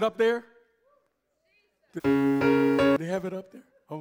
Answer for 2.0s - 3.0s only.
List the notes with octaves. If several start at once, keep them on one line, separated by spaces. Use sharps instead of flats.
C#3
C#3 A#4
C#3 C#5